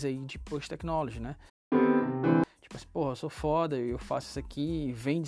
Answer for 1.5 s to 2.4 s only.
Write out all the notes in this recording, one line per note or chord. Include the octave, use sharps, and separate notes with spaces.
D#3 B3 C4 G4 A4 C5
C3
D3 E3 G#3 C4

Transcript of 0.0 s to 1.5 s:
aí de push technology, né?